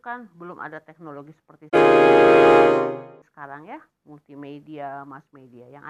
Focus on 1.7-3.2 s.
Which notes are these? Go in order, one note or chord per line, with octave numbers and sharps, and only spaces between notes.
C3 D#3 C#4 F4 G#4